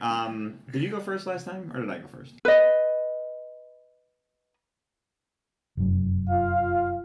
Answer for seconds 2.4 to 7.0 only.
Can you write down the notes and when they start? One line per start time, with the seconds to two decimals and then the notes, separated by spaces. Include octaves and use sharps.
2.45 B4 D#5
5.77 F1 F#2
6.30 F4 F5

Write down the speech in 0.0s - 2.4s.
Um, did you go first last time, or did I go first?